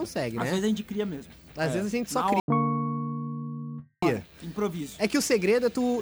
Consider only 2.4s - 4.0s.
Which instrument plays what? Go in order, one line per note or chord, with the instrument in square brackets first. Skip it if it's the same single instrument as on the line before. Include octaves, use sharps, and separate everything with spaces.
[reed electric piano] D3 A#3 C#6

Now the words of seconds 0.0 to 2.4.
consegue, Às né? vezes a gente cria mesmo. Às É. vezes a gente só cria.